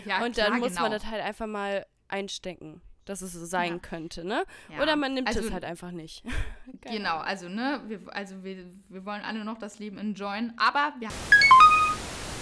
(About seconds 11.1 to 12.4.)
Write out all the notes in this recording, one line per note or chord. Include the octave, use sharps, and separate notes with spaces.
G#6
C#7
C6
D#6